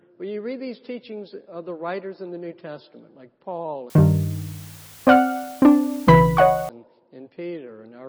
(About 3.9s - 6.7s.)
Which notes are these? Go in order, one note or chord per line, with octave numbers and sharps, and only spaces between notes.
G2 D#3
C4 D5 F#5 F6
C4 D4
B1 C#3 E3 B4 B5 B6
C#5 D#5 F#5 C#6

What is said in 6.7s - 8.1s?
and, and Peter and our